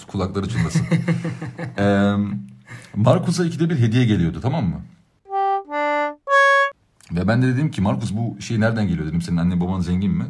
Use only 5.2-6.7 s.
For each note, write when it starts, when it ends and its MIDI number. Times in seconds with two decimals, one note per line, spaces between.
5.28 5.56 67
5.67 6.06 62
6.30 6.64 73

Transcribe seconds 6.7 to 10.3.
Ve ben de dedim ki Markus bu şey nereden geliyor dedim. Senin annen baban zengin mi?